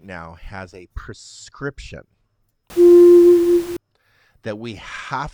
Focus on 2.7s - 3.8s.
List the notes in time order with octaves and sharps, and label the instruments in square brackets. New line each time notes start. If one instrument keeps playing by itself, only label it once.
[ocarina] F4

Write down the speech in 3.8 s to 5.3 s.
that we have